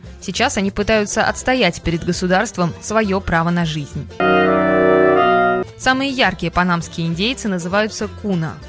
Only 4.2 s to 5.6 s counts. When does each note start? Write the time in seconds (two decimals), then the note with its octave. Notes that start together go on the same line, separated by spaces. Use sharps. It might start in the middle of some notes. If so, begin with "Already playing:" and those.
Already playing: F#2 D#3 F#3 D#5 F5
4.45 D5 E5
5.16 B2 F#3 D#5 F5